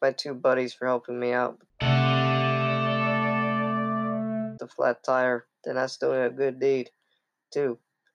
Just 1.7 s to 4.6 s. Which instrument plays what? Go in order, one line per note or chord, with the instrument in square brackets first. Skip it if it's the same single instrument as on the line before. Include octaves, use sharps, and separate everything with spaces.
[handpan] C3 [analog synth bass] A3 [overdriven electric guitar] A4 F#5 [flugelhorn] D5